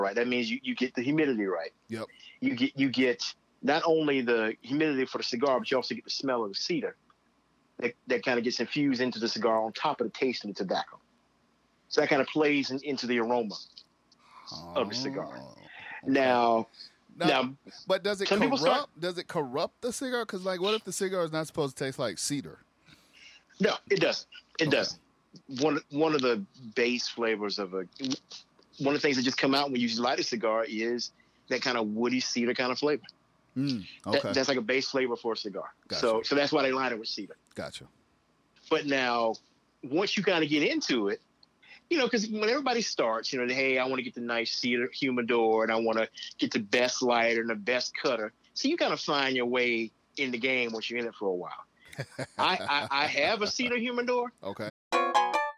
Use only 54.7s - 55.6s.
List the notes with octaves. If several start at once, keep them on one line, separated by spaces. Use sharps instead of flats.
B3 C4 F4 C#5
F#3 B3 G#5 C6
D5 A5